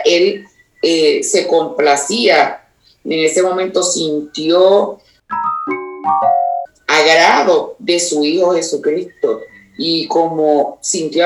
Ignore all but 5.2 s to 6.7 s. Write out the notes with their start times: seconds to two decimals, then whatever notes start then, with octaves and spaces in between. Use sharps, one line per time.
5.30 A#5 B5 E6 G#6
5.44 D#6 E6
5.67 D4 F#4 C6 C#7
6.04 G5 A#5 C#6 D6
6.22 C#5 F5 F#5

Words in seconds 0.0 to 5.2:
él eh, se complacía, en ese momento sintió